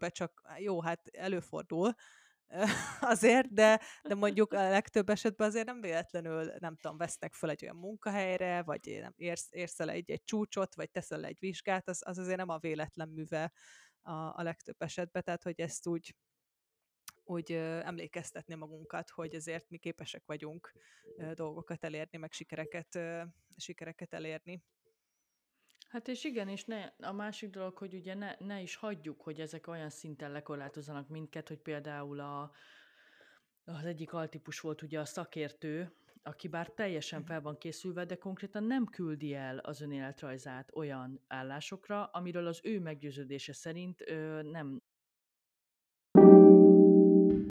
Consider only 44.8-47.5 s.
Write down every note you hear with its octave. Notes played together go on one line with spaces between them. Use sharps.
F#3 G3 A3 C#4 D#4 G4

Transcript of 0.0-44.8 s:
be, csak jó, hát előfordul azért, de, de mondjuk a legtöbb esetben azért nem véletlenül, nem tudom, vesznek fel egy olyan munkahelyre, vagy nem érsz, érsz el egy, egy csúcsot, vagy teszel egy vizsgát, az, az azért nem a véletlen műve a, a legtöbb esetben, tehát hogy ezt úgy, úgy emlékeztetni magunkat, hogy azért mi képesek vagyunk dolgokat elérni, meg sikereket, sikereket elérni. Hát és igen, és ne, a másik dolog, hogy ugye ne, ne is hagyjuk, hogy ezek olyan szinten lekorlátozzanak minket, hogy például a, az egyik altípus volt ugye a szakértő, aki bár teljesen mhm. fel van készülve, de konkrétan nem küldi el az önéletrajzát olyan állásokra, amiről az ő meggyőződése szerint ö, nem,